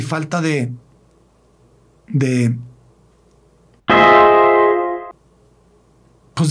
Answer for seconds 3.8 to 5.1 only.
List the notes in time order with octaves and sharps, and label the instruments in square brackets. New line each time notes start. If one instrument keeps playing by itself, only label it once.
[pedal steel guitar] F4 G#4 C5 D#5 E5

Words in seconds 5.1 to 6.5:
pues